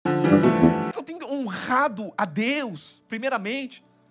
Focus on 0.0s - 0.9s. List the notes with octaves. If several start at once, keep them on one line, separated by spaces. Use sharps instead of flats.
D3 F3
E3 G3
G2
B2 F3 A3
E2